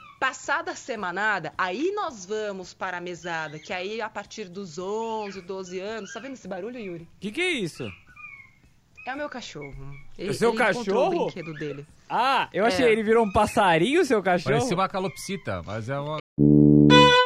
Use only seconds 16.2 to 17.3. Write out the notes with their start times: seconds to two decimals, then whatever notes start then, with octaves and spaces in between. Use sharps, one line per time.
16.38 D2
16.90 B4